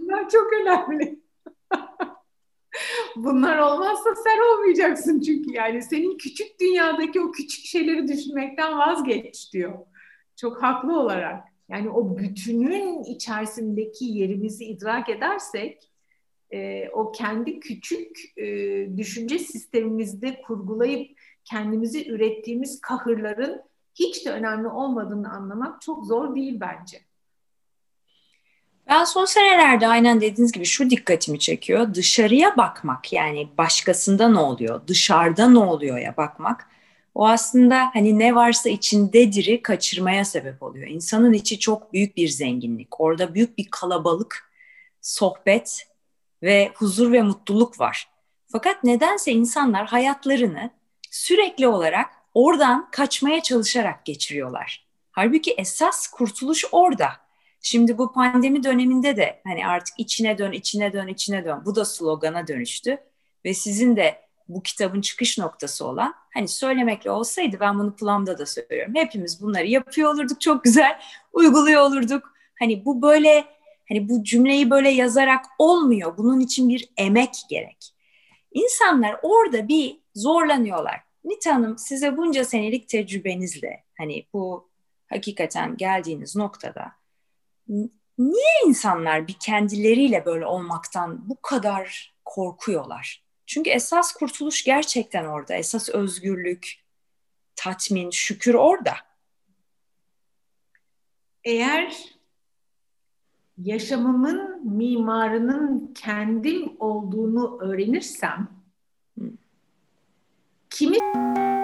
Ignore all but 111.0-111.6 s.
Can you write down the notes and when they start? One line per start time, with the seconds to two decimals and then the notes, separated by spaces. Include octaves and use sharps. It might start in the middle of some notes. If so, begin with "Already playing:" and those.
Already playing: G4 G#5
111.14 B3
111.35 G4 G5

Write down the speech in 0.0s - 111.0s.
bunlar çok önemli. Bunlar olmazsa sen olmayacaksın çünkü yani senin küçük dünyadaki o küçük şeyleri düşünmekten vazgeç diyor. Çok haklı olarak. Yani o bütünün içerisindeki yerimizi idrak edersek e, o kendi küçük e, düşünce sistemimizde kurgulayıp kendimizi ürettiğimiz kahırların hiç de önemli olmadığını anlamak çok zor değil bence. Ben son senelerde aynen dediğiniz gibi şu dikkatimi çekiyor. Dışarıya bakmak yani başkasında ne oluyor, dışarıda ne oluyor ya bakmak o aslında hani ne varsa içindedir'i kaçırmaya sebep oluyor. İnsanın içi çok büyük bir zenginlik. Orada büyük bir kalabalık, sohbet ve huzur ve mutluluk var. Fakat nedense insanlar hayatlarını sürekli olarak oradan kaçmaya çalışarak geçiriyorlar. Halbuki esas kurtuluş orada. Şimdi bu pandemi döneminde de hani artık içine dön, içine dön, içine dön. Bu da slogana dönüştü. Ve sizin de bu kitabın çıkış noktası olan hani söylemekle olsaydı ben bunu planda da söylüyorum. Hepimiz bunları yapıyor olurduk çok güzel uyguluyor olurduk. Hani bu böyle hani bu cümleyi böyle yazarak olmuyor. Bunun için bir emek gerek. İnsanlar orada bir zorlanıyorlar. Nita Hanım size bunca senelik tecrübenizle hani bu hakikaten geldiğiniz noktada niye insanlar bir kendileriyle böyle olmaktan bu kadar korkuyorlar? Çünkü esas kurtuluş gerçekten orada. Esas özgürlük, tatmin, şükür orada. Eğer yaşamımın mimarının kendim olduğunu öğrenirsem kimi